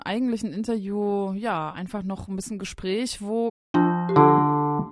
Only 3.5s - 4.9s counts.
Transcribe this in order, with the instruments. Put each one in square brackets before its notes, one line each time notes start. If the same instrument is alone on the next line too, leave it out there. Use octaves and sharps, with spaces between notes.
[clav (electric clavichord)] F3 [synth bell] D4 F4
[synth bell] G4
[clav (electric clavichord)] D3 [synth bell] F4 A4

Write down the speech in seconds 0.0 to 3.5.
eigentlichen Interview ja einfach noch ein bisschen Gespräch, wo